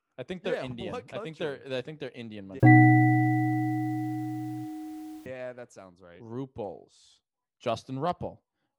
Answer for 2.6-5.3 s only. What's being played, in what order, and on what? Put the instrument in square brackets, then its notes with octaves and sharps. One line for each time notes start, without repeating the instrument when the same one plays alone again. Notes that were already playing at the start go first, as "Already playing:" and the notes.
[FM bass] B2 [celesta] D#4 F#5 B6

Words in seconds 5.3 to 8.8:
yeah, that sounds right. Ruples. Justin Ruppel.